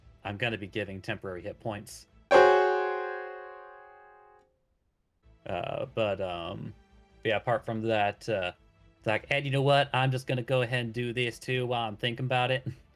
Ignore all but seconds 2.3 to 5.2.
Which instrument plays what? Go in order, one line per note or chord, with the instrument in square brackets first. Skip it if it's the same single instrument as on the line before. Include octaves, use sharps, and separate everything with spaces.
[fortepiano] F#4 G#4 C5 C#5 G5